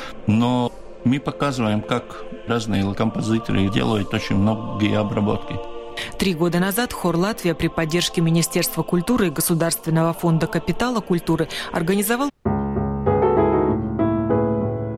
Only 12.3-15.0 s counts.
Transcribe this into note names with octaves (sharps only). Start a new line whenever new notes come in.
C#2
C#2
C#2 G#4 B4
F#4 A4
C#2 E4 G#4
D#4 F#4
A2
A2 E4
A2 G#4 B4
A2